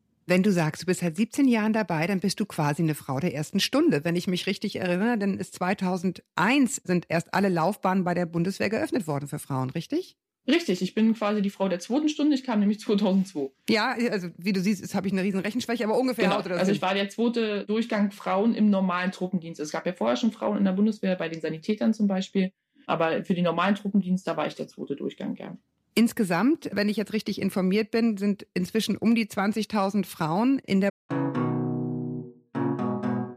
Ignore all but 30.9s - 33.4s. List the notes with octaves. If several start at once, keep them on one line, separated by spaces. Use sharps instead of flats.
C#3 E3
B2 D#3
A#2 C#3
G#2 B2
G#2 B2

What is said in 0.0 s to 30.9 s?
Wenn du sagst, du bist seit 17 Jahren dabei, dann bist du quasi eine Frau der ersten Stunde. Wenn ich mich richtig erinnere, dann ist 2001 sind erst alle Laufbahnen bei der Bundeswehr geöffnet worden für Frauen, richtig? Richtig, ich bin quasi die Frau der zweiten Stunde. Ich kam nämlich 2002. Ja, also wie du siehst, habe ich eine riesen Rechenschwäche, aber ungefähr genau. Also ich war der zweite Durchgang Frauen im normalen Truppendienst. Es gab ja vorher schon Frauen in der Bundeswehr, bei den Sanitätern zum Beispiel. Aber für den normalen Truppendienst, da war ich der zweite Durchgang, ja. Insgesamt, wenn ich jetzt richtig informiert bin, sind inzwischen um die 20.000 Frauen in der